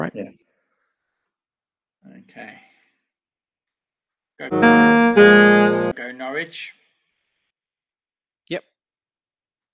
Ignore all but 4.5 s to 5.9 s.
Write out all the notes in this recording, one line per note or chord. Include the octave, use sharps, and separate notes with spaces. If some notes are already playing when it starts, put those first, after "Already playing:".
Already playing: G#2 D#3 F#3
A#3
A#2 F3 G#3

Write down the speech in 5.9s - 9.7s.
go Norwich. Yep.